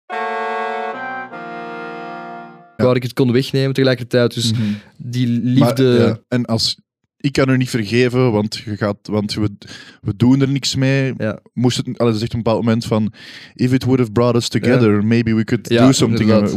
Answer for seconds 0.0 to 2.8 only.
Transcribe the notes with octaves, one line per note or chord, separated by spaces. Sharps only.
A3 A#3 F#4 C#5
B2 F#3 C4 G5
D#3 F3 A#3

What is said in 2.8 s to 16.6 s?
wou dat ik het kon wegnemen tegelijkertijd. Dus Mhm. die Maar, liefde... ja, en als... Ik kan u niet vergeven, want, je gaat, want we, we doen er niks mee. Ja. Moest het, allee, zegt op een bepaald moment van... If it would have brought us together, maybe we could Ja, do something inderdaad.